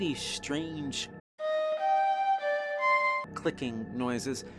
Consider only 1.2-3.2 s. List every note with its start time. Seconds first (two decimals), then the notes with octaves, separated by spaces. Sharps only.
1.41 D#5
1.80 G5
2.41 D5
2.81 C6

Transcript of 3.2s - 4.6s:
clicking noises